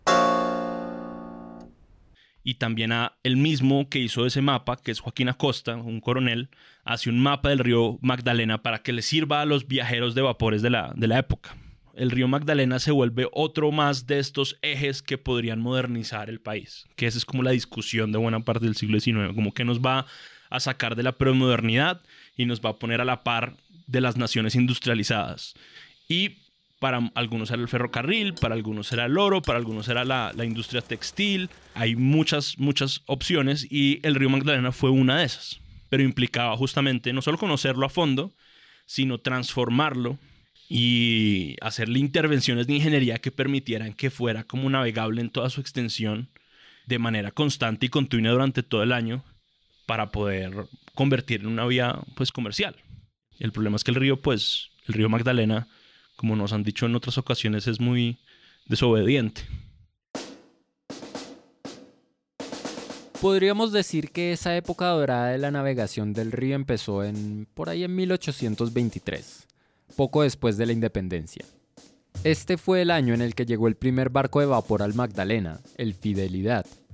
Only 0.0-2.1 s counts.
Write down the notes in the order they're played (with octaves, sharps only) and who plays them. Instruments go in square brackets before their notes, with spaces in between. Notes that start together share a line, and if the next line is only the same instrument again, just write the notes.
[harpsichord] A#1 F3 F#4 C#5 E5 F5